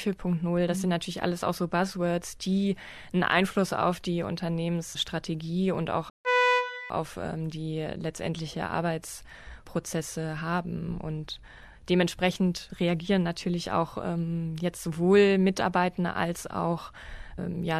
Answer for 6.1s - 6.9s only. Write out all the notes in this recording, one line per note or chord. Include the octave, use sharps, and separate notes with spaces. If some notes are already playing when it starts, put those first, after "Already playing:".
B4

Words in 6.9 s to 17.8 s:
auf ähm, die letztendliche Arbeitsprozesse haben und dementsprechend reagieren natürlich auch ähm, jetzt sowohl Mitarbeitende als auch ähm, ja